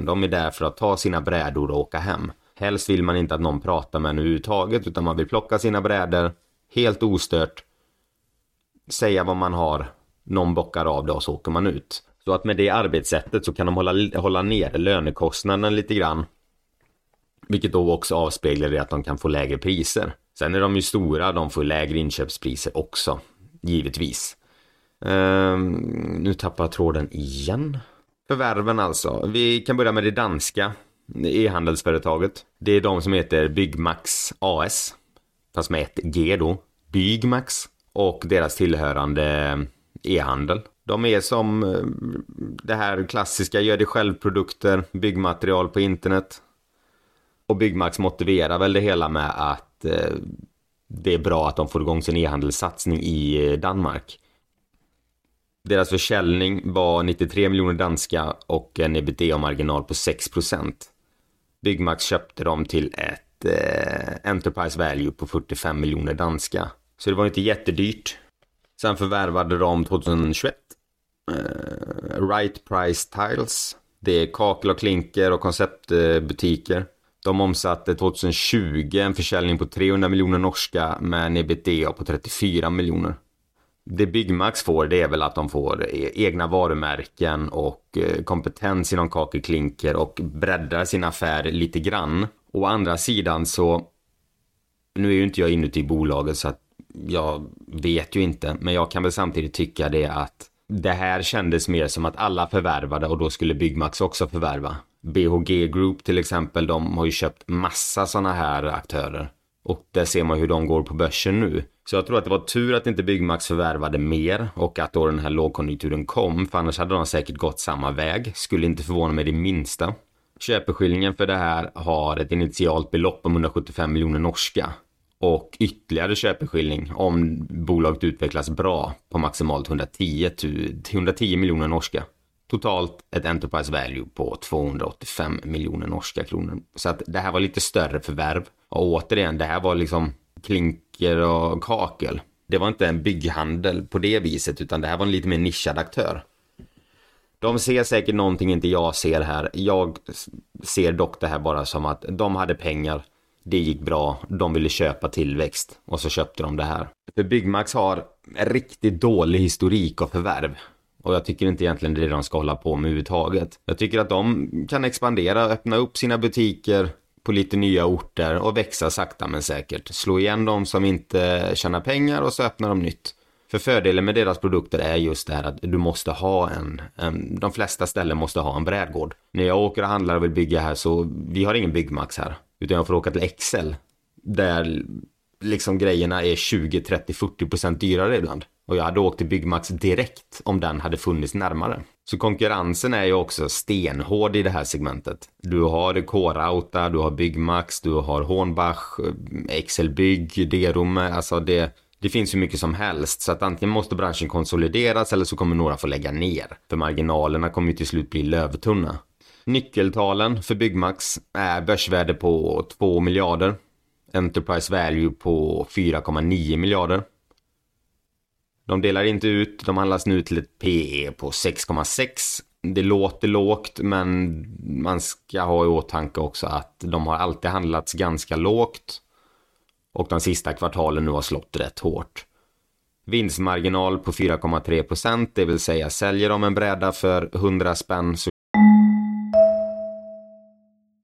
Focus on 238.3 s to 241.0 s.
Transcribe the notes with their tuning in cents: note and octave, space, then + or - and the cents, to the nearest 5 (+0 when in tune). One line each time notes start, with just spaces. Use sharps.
G#3 +30
E5 -25